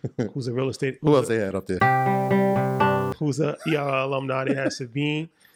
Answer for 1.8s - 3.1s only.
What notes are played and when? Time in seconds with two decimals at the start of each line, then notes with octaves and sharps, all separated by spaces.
1.81 C3 G4
2.06 G3
2.31 G3
2.56 C3
2.80 G2 D4